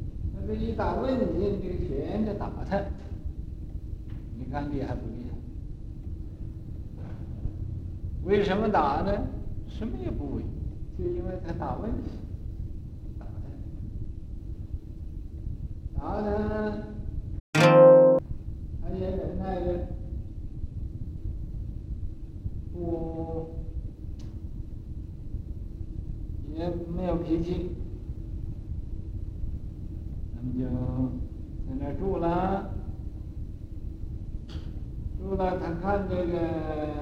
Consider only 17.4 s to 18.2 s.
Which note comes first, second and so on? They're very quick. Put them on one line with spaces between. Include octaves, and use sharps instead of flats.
D#3 A#3 F3 C4